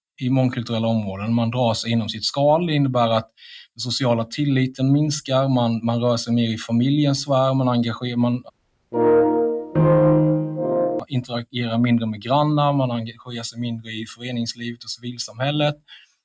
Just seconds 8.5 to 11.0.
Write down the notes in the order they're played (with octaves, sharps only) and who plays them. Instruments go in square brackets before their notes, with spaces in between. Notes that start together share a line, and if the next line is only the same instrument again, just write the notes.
[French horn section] A#2 A#3 D#4 A#4
[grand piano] D#3 [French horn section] F3 G#3 D#4 C5
[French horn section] C3 F3 A#3 D#4 C5